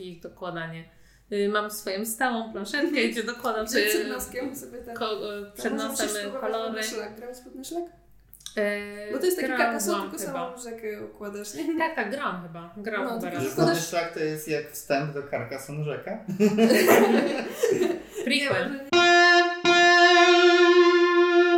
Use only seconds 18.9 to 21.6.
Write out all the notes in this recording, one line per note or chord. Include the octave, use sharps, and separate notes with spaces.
F4
F4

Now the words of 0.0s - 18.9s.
i ich dokładanie. Y, Mam swoją stałą planszetkę, gdzie dokładam Że przed sobie noskiem sobie tak. ko- y, przed nosem spróbować kolory. szlak. Grałeś podny szlak? E, Bo to jest taki Carcassonne, tylko samą rzekę układasz, nie? Tak, tak, grałam chyba. Grałam No, chyba raz. szlak to jest jak wstęp do Carcassonne rzeka. Prequel.